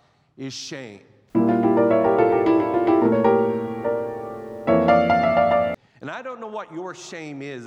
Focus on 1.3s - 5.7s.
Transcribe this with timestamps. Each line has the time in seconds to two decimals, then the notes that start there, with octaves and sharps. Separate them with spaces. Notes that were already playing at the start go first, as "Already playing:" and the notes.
1.35 A#2 G3 A#3 E4
1.49 F4
1.63 E4 G4
1.77 A#4 D5
1.91 C#5 E5
2.04 G4 A#4
2.18 F4 A4
2.32 G4 A#4
2.46 E4 G4
2.60 E4
2.74 F4
2.87 E4 G4
3.02 A#2 A3 A#4
3.12 C#5
3.24 G4 A#4
3.84 A#4 D5
4.67 F2 E3 A#3 C#5 E5
4.88 D5 F5
5.10 F5
5.23 E5
5.37 D5 F5
5.51 D5 F5